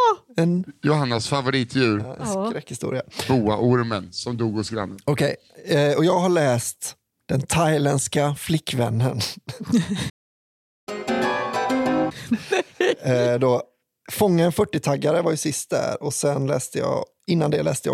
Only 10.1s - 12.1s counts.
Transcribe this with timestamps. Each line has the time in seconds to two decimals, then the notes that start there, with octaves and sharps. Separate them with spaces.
10.88 D2 G#3 D#5
11.07 F#3 A3 A#3 C4 G#4
11.22 B4 C#5 D5 G#5 A5
11.53 A4 B4 D#5 F#5 G5
11.69 C4 C5
11.86 D#3 C4 D#4 F#4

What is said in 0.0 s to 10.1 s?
En, Johannas favoritdjur, en skräckhistoria. boaormen, som dog hos grannen. Okej, eh, och jag har läst Den thailändska flickvännen.